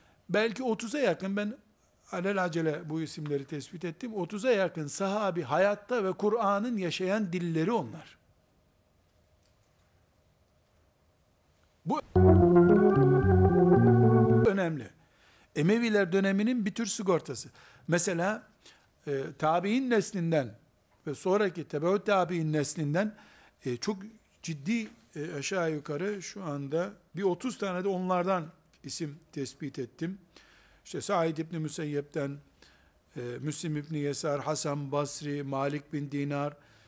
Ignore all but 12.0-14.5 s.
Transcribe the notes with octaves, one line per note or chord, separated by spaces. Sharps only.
F#2 F#4
E4
F4
F3
F4
G#3
F#4
G4
C#3
F#4
G4
F#2
F#4
F3 G4
F#4
A#2 G4
F#4
A3
A#2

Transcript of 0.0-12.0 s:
belki 30'a yakın ben alelacele bu isimleri tespit ettim. 30'a yakın sahabi hayatta ve Kur'an'ın yaşayan dilleri onlar. Bu